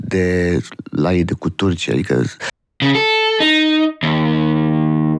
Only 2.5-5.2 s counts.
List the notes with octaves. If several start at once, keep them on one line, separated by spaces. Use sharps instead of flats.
C#3
A4
D#4
D#2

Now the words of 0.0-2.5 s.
de la ei de cu turci, adică